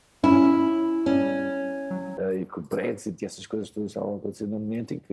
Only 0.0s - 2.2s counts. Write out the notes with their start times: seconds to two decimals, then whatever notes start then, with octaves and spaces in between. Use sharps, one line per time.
0.23 C#4 E4
1.06 G3 C#4
1.90 F#3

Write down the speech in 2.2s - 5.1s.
e com o Brexit e essas coisas todas estavam a acontecer no momento em que